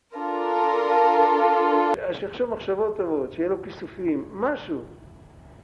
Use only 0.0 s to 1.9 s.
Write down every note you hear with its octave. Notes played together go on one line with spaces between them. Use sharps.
D4 F4 A4 A#4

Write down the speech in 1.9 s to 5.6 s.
שיחשוב מחשבות טובות, שיהיה לו כיסופים, משהו.